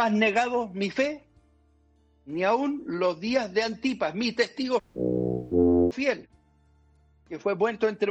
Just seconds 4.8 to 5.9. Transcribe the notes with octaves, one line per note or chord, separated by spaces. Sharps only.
B1
F2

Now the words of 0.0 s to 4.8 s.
has negado mi fe, ni aún los días de Antipas, mi testigo